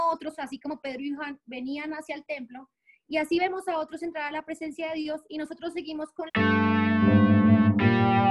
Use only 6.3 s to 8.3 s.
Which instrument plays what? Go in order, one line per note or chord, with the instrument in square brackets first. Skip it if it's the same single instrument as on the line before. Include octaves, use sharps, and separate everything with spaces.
[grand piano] G2 [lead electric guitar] A3
[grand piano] G2
G#2
A2
[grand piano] A#2 [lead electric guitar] G3